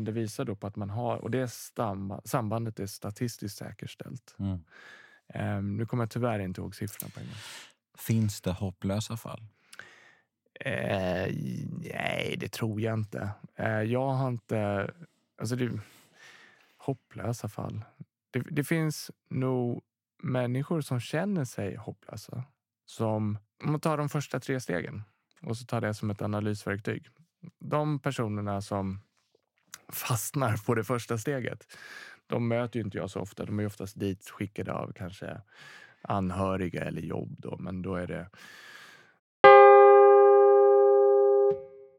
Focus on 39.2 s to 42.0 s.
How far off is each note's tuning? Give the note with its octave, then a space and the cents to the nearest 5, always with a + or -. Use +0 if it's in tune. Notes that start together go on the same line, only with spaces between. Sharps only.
G4 +45 C5 +30